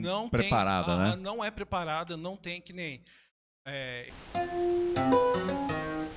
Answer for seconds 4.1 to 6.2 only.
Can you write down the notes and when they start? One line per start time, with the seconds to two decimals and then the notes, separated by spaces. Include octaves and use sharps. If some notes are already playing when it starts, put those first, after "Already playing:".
4.35 F4
4.96 C3
5.12 B4
5.34 F#3
5.48 C#4
5.69 D#3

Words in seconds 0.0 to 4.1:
não preparada, tem, ah, né? Não é preparada, não tem que nem. é,